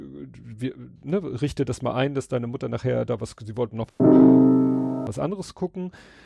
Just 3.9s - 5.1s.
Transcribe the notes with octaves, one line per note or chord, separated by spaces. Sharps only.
C3 F#3 C4 D#4 A4